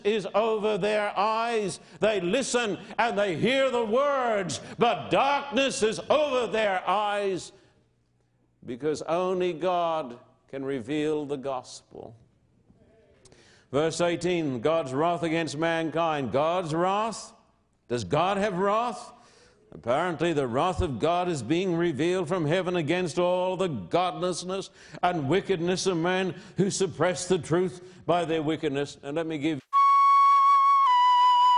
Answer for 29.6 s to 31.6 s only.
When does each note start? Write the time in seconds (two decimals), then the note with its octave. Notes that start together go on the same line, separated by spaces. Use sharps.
29.74 C#6
30.87 B5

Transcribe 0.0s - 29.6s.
is over their eyes. They listen and they hear the words, but darkness is over their eyes because only God can reveal the gospel. Verse 18 God's wrath against mankind. God's wrath? Does God have wrath? Apparently, the wrath of God is being revealed from heaven against all the godlessness and wickedness of men who suppress the truth by their wickedness. And let me give